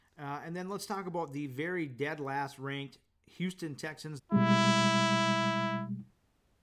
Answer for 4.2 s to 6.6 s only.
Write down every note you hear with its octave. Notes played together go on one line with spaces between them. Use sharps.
B2 G3 G#3 E4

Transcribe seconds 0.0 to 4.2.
Uh, and then let's talk about the very dead last ranked Houston Texans.